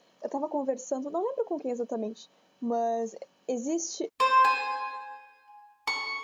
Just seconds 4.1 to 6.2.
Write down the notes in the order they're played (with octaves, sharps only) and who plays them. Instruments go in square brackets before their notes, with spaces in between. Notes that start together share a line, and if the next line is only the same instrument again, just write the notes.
[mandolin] C5
G#5
C#6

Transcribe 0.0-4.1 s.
eu tava conversando, não lembro com quem exatamente, mas existe.